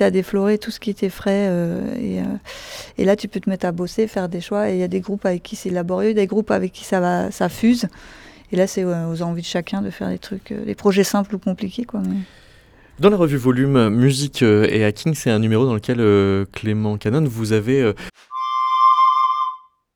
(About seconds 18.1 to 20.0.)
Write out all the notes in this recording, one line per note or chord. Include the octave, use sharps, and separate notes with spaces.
C6 D6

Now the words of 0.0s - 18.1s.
as défloré tout ce qui était frais. Euh, et, euh, et, là, tu peux te mettre à bosser, faire des choix. Et il y a des groupes avec qui c'est laborieux, des groupes avec qui ça, va, ça fuse. Et là, c'est aux envies de chacun de faire des trucs, euh, des projets simples ou compliqués. Quoi, dans la revue Volume Musique euh, et Hacking, c'est un numéro dans lequel euh, Clément Canon, vous avez